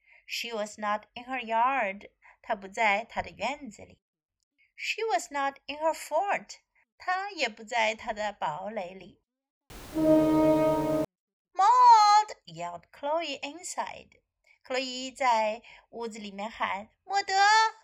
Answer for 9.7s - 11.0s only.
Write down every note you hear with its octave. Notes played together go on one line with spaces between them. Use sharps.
D#2 D3 D#4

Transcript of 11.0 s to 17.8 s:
Maud yelled Chloe inside. 克洛伊在屋子里面喊：“莫德。”